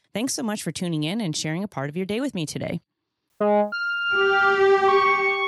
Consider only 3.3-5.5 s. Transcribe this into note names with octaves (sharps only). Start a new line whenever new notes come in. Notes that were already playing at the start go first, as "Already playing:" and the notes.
G#3
F6
G4
C#6